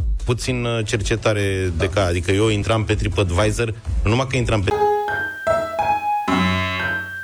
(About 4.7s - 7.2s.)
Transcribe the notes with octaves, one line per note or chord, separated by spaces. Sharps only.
G#4
G6
E5
G#5
F#2
G6